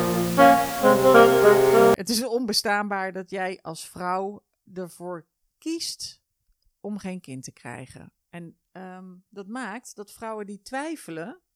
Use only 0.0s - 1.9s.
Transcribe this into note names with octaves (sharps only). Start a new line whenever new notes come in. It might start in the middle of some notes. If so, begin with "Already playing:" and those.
Already playing: A#2 F3
A#3 C#4
C3 G3 G#3 C4
C4
G3 A#3
G#3
G3 A#3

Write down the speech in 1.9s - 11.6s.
Het is onbestaanbaar dat jij als vrouw ervoor kiest om geen kind te krijgen. En um, dat maakt dat vrouwen die twijfelen